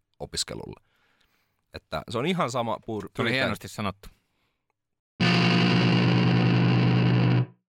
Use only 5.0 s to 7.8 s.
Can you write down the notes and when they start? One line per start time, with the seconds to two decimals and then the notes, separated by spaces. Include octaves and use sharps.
5.20 B1 F3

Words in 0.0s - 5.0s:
opiskelulle. Että se on ihan sama. Puur- Tuli hienosti sanottu.